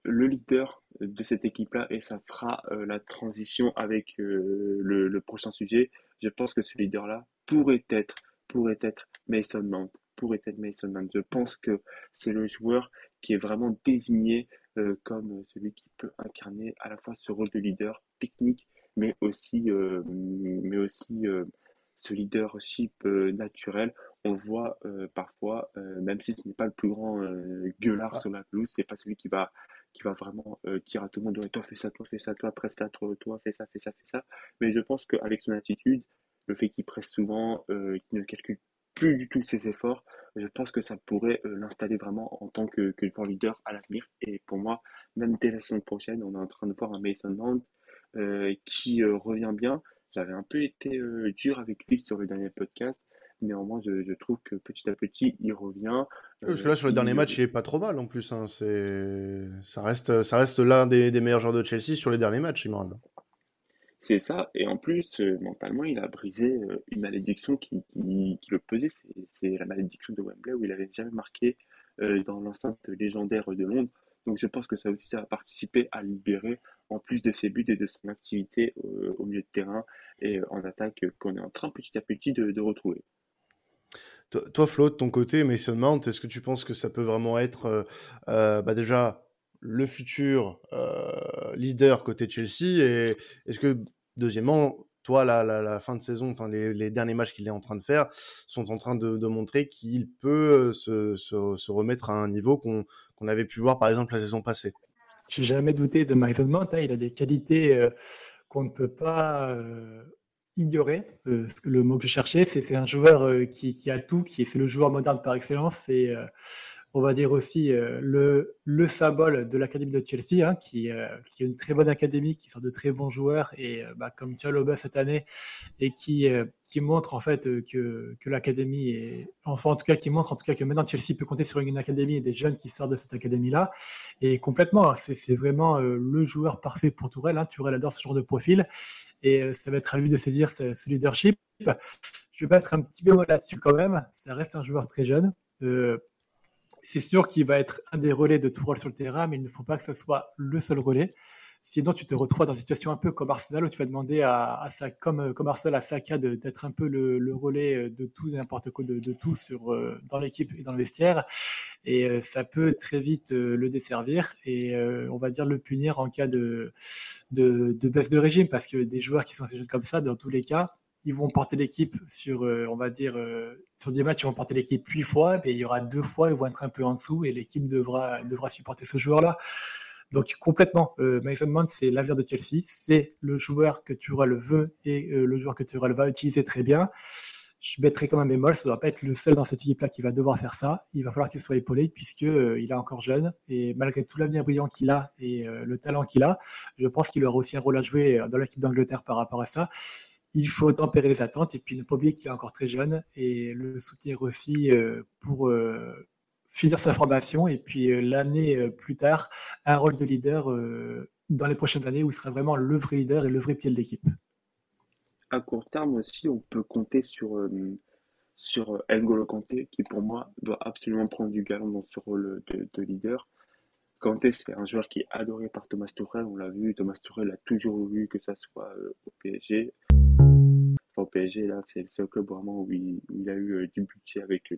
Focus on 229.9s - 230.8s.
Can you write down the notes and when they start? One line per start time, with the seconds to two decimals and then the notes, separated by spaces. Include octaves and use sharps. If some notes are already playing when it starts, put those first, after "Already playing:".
Already playing: C#2
230.19 C#3